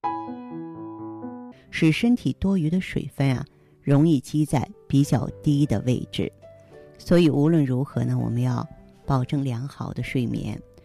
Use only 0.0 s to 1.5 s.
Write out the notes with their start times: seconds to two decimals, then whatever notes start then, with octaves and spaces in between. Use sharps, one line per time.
0.03 A2 G#5 B5
0.27 B3
0.51 E3
0.75 A2
0.98 A2
1.22 B3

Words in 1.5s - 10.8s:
使身体多余的水分啊，容易积在比较低的位置。所以无论如何呢，我们要保证良好的睡眠，